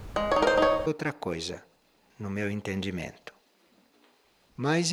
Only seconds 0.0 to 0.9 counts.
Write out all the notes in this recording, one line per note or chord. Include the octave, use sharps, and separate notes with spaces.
G#3
D#4 C#5
A#4
C5
D#4 C#5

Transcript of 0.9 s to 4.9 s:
outra coisa, no meu entendimento. Mas